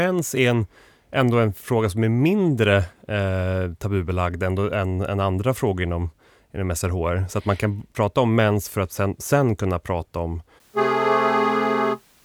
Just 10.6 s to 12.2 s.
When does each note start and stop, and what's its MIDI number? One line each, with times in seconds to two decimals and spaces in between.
10.76 11.92 48
10.76 11.92 57
10.76 11.92 68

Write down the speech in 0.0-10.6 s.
mens är en ändå en fråga som är mindre eh, tabubelagd ändå än, än andra frågor inom inom SRHR. Så att man kan prata om mens för att sen, sen kunna prata om,